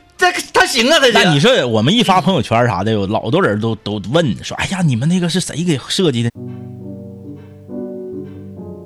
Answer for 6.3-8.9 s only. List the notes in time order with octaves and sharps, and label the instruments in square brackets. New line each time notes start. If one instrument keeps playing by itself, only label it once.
[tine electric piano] G2 [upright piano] B2
[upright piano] G3 A#3 D4
D3
G3 B3 D4 F#4
[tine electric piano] G2 [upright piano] D3
[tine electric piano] G2
[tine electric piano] F#2 [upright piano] F3 G#3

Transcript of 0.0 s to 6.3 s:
这他行啊，他那你说我们一发朋友圈啥的，有老多人都都问说：“哎呀，你们那个是谁给设计的？